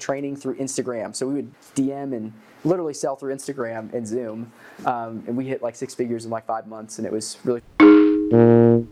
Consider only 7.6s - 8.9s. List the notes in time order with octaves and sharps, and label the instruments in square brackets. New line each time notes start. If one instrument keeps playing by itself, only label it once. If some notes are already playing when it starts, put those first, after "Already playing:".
[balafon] D#4 G#4
[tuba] A#2